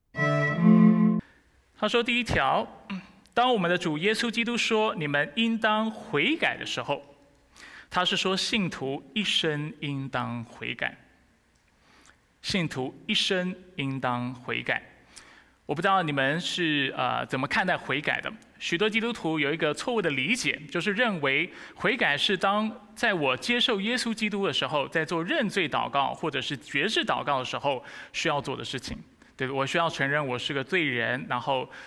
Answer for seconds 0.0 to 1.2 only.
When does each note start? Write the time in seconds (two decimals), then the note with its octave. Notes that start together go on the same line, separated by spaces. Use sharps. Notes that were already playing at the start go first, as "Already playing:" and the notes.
0.16 D3 E5
0.54 F3 A3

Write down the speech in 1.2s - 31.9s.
他说第一条，当我们的主耶稣基督说你们应当悔改的时候，他是说信徒一生应当悔改。信徒一生应当悔改。我不知道你们是呃怎么看待悔改的？许多基督徒有一个错误的理解，就是认为悔改是当在我接受耶稣基督的时候，在做认罪祷告或者是绝志祷告的时候需要做的事情。对我需要承认我是个罪人，然后